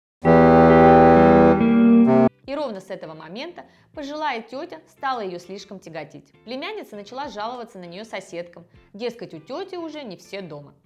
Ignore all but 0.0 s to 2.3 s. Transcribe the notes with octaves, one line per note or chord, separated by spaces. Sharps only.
E2 E3 G4
G4
G3
A#3
C3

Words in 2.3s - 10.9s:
И ровно с этого момента пожилая тетя стала ее слишком тяготить. Племянница начала жаловаться на нее соседкам, дескать, у тети уже не все дома.